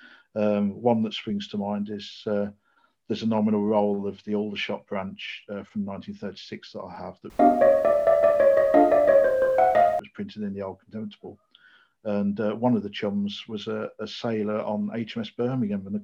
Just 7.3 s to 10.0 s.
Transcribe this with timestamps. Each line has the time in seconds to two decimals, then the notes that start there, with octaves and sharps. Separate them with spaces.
7.39 B3 D4 G4 D#5 F5
7.61 C#5 D#5
7.85 D5 E5
8.07 D5 E5
8.23 D5 E5
8.40 C#5 D#5
8.57 C#5 D#5
8.74 D4 F4 A4 D#5 F5
8.92 D5 E5
9.08 C#5 D#5
9.24 C5
9.42 C5
9.58 E5 F#5
9.75 D#5 F5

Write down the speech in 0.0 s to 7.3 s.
Um, one that springs to mind is uh, there's a nominal roll of the Aldershot branch uh, from 1936 that I have that